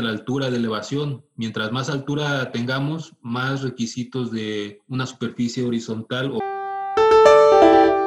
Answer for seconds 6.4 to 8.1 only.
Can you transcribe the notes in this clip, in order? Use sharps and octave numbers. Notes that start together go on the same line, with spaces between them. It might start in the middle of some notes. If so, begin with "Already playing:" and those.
Already playing: G4
A4
A4
D5
G4
E4
G4
G4